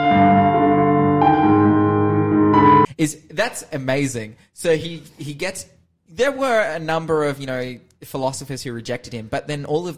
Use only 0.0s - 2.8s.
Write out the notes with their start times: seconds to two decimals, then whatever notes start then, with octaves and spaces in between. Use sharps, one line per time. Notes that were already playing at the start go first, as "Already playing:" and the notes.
Already playing: D3 F5
0.11 G2
0.32 G2
0.54 D3
0.77 D3
0.99 G2
1.21 D#3 G5
1.43 G#2
1.65 G#2
1.87 D#3
2.09 D#3
2.31 G#2
2.53 D3 B5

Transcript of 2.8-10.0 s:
Is that's amazing. So he he gets there were a number of, you know, philosophers who rejected him, but then all of